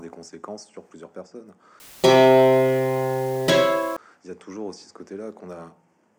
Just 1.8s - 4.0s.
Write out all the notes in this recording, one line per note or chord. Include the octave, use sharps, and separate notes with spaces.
C3 E5 D6
E4 C5 C#5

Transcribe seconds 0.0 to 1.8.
des conséquences sur plusieurs personnes.